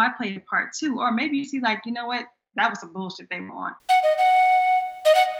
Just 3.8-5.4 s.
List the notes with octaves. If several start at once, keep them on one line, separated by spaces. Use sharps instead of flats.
F#5
D#5
F#5
D#5
F#5